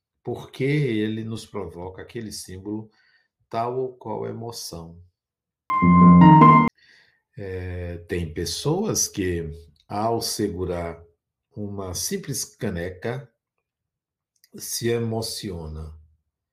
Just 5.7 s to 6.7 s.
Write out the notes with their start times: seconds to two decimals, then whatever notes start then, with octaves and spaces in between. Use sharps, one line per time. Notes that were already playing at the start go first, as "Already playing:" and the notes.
Already playing: C6
5.82 F2
6.01 F2
6.21 D#3 A#5
6.41 A#3 C6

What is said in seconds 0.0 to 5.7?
por que ele nos provoca aquele símbolo, tal ou qual emoção.